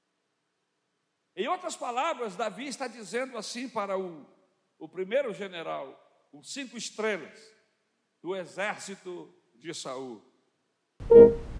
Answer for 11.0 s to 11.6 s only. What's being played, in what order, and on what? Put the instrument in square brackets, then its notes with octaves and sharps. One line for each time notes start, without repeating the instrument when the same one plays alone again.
[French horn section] E2 C3 E3 G#3 A#4